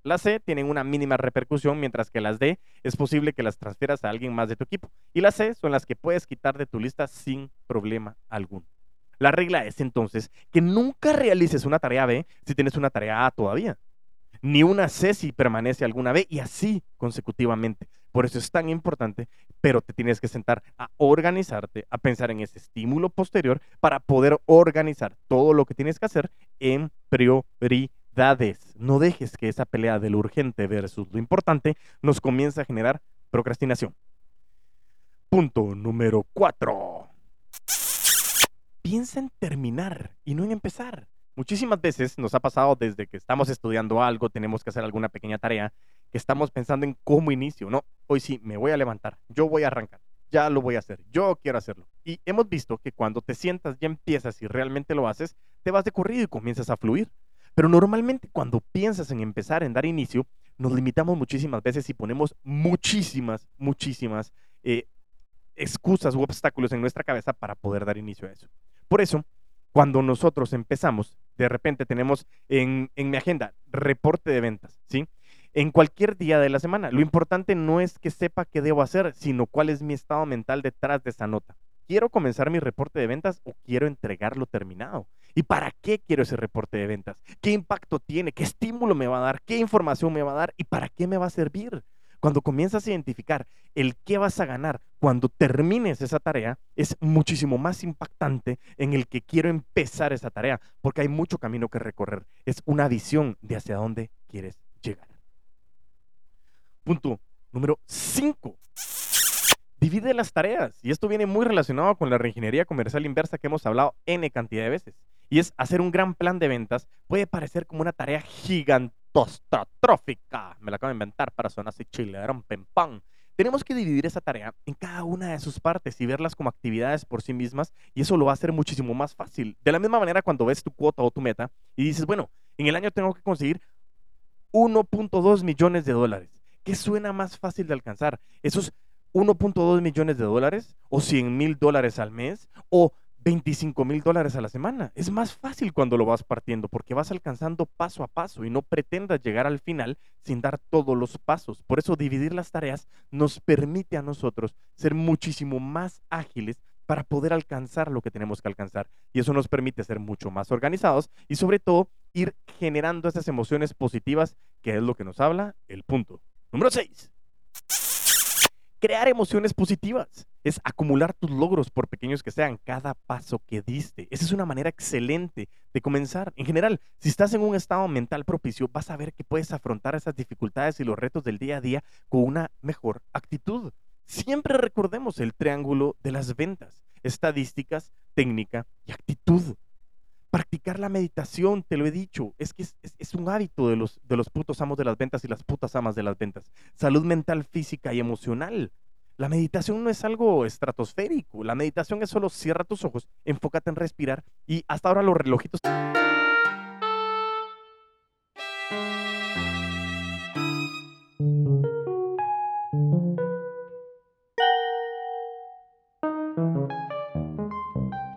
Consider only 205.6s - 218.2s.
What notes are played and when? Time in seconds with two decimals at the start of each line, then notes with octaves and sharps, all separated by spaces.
205.64 D3 F4 G4
205.95 D4 D#4 F4 A#4
206.45 G3
206.82 A4
208.37 G4 E5
208.71 G#3
209.36 F2
210.35 D3 E4 D#6
211.20 D3
211.46 C#3
211.64 A#4
211.87 F#4
212.19 G#5
212.73 D3
212.92 F3
213.18 B4
214.38 A#4 F#5 G5
216.03 D#4
216.37 E3
216.55 C#3
216.70 G#5
216.90 D5
217.15 D#2
217.39 G#3
217.51 C6
217.75 C2
217.92 G5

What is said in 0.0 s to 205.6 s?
Las C tienen una mínima repercusión, mientras que las D es posible que las transfieras a alguien más de tu equipo. Y las C son las que puedes quitar de tu lista sin problema alguno. La regla es entonces que nunca realices una tarea B si tienes una tarea A todavía ni una C si permanece alguna B y así consecutivamente. Por eso es tan importante, pero te tienes que sentar a organizarte, a pensar en ese estímulo posterior para poder organizar todo lo que tienes que hacer en prioridades. No dejes que esa pelea del urgente versus lo importante nos comience a generar procrastinación. Punto número cuatro. Piensa en terminar y no en empezar. Muchísimas veces nos ha pasado desde que estamos estudiando algo, tenemos que hacer alguna pequeña tarea, que estamos pensando en cómo inicio, ¿no? Hoy sí, me voy a levantar, yo voy a arrancar, ya lo voy a hacer, yo quiero hacerlo. Y hemos visto que cuando te sientas, ya empiezas y realmente lo haces, te vas de corrido y comienzas a fluir. Pero normalmente cuando piensas en empezar, en dar inicio, nos limitamos muchísimas veces y ponemos muchísimas, muchísimas eh, excusas u obstáculos en nuestra cabeza para poder dar inicio a eso. Por eso, cuando nosotros empezamos, de repente tenemos en, mi agenda reporte de ventas, ¿sí? En cualquier día de la semana. Lo importante no es que sepa qué debo hacer, sino cuál es mi estado mental detrás de esa nota. ¿Quiero comenzar mi reporte de ventas o quiero entregarlo terminado? ¿Y para qué quiero ese reporte de ventas? ¿Qué impacto tiene? ¿Qué estímulo me va a dar? ¿Qué información me va a dar? ¿Y para qué me va a servir? Cuando comienzas a identificar el qué vas a ganar cuando termines esa tarea, es muchísimo más impactante en el que quiero empezar esa tarea, porque hay mucho camino que recorrer. Es una visión de hacia dónde quieres llegar. Punto número 5. Divide las tareas. Y esto viene muy relacionado con la reingeniería comercial inversa que hemos hablado N cantidad de veces. Y es hacer un gran plan de ventas. Puede parecer como una tarea gigante trófica. Me la acabo de inventar para sonar así chile, pem pam. Tenemos que dividir esa tarea en cada una de sus partes y verlas como actividades por sí mismas y eso lo va a hacer muchísimo más fácil. De la misma manera cuando ves tu cuota o tu meta y dices, bueno, en el año tengo que conseguir 1.2 millones de dólares. ¿Qué suena más fácil de alcanzar? ¿Esos 1.2 millones de dólares o 100 mil dólares al mes o 25 mil dólares a la semana. Es más fácil cuando lo vas partiendo porque vas alcanzando paso a paso y no pretendas llegar al final sin dar todos los pasos. Por eso dividir las tareas nos permite a nosotros ser muchísimo más ágiles para poder alcanzar lo que tenemos que alcanzar. Y eso nos permite ser mucho más organizados y sobre todo ir generando esas emociones positivas que es lo que nos habla el punto. Número 6 crear emociones positivas. Es acumular tus logros, por pequeños que sean, cada paso que diste. Esa es una manera excelente de comenzar. En general, si estás en un estado mental propicio, vas a ver que puedes afrontar esas dificultades y los retos del día a día con una mejor actitud. Siempre recordemos el triángulo de las ventas, estadísticas, técnica y actitud. Practicar la meditación, te lo he dicho, es que es, un hábito de los, de los putos amos de las ventas y las putas amas de las ventas. Salud mental, física y emocional. La meditación no es algo estratosférico. La meditación es solo cierra tus ojos, enfócate en respirar y hasta ahora los relojitos